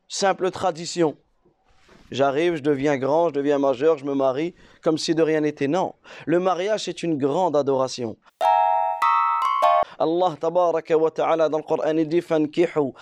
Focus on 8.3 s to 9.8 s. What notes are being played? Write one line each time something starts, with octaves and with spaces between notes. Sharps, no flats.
E5 F#5 G#5 A#5
A#5 C#6 D#6 E6 B6
C6 C#6
D#5 F5 G5 A5 C#6